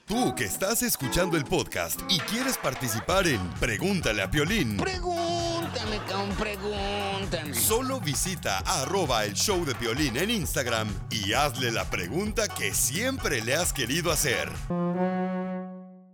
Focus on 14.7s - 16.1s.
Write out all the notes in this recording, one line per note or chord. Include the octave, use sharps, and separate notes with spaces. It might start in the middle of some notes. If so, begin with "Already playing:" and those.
Already playing: F3
F#3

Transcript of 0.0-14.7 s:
Tú que estás escuchando el podcast y quieres participar en Pregúntale a Piolín, Pregúntame, cabrón, pregúntame. solo visita arroba el show de Piolín en Instagram y hazle la pregunta que siempre le has querido hacer.